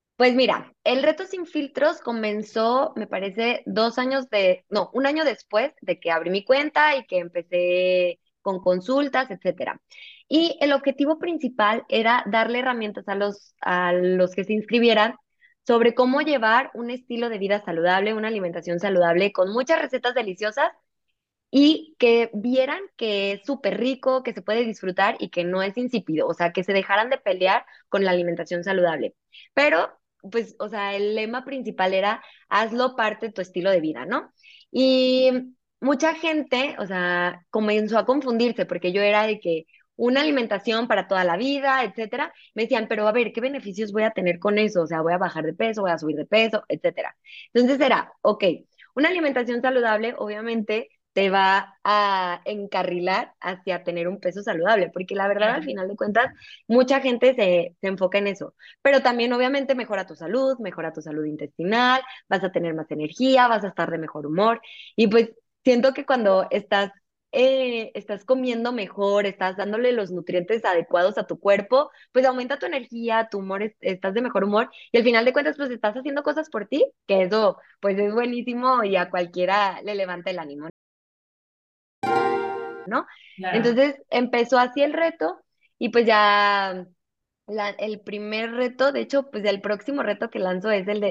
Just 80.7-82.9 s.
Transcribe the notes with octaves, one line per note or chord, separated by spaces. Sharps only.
F4 G4 A#4 F5 G5